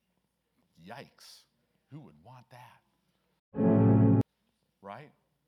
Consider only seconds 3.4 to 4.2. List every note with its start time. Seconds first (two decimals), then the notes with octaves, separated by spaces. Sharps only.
3.56 A1 C3 F3 F#3 A3 C#4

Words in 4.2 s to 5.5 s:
Right?